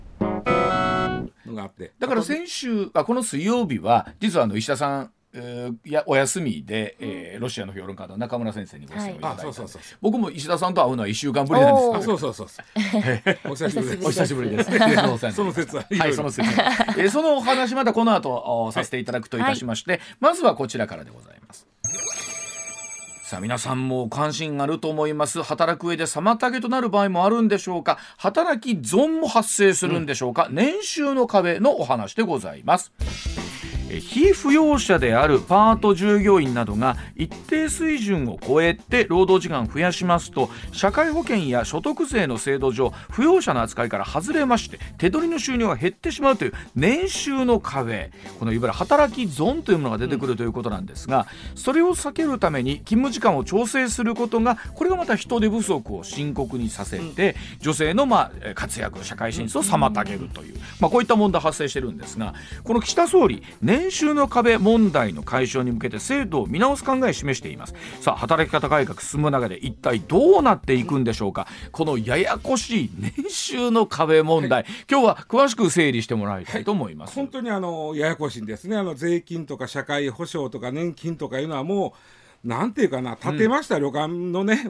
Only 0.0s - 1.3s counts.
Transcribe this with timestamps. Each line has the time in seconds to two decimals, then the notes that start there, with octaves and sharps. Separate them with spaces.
0.21 G#2 F#3 G#3
0.46 G1 C#2 F3 F#3 B3 E5
0.70 F#1 B1 F#4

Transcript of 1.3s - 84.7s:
のがあって、だから先週あこの水曜日は実はあの石田さんえー、やお休みで、えー、ロシアの評論家の中村先生にご質問いただいた、はい、僕も石田さんと会うのは1週間ぶりなんです。そうそうそうお久しぶりです。お久しぶりです。その説ははいその説は、えー、そのお話またこの後させていただくといたしまして、はい、まずはこちらからでございます。さあ皆さんも関心があると思います。働く上で妨げとなる場合もあるんでしょうか。働き損も発生するんでしょうか、うん、年収の壁のお話でございます非扶養者であるパート従業員などが一定水準を超えて労働時間を増やしますと社会保険や所得税の制度上扶養者の扱いから外れまして手取りの収入が減ってしまうという年収の壁このいわゆる働き損というものが出てくるということなんですがそれを避けるために勤務時間を調整することがこれがまた人手不足を深刻にさせて女性のまあ活躍社会進出を妨げるというまあこういった問題発生してるんですがこの岸田総理年年収の壁問題の解消に向けて制度を見直す考えを示しています。さあ働き方改革進む中で一体どうなっていくんでしょうか。このややこしい年収の壁問題、はい、今日は詳しく整理してもらいたいと思います、はい、本当にあのややこしいんですね。あの税金とか社会保障とか年金とかいうのはもうなんていうかな、建てました旅館のね、う。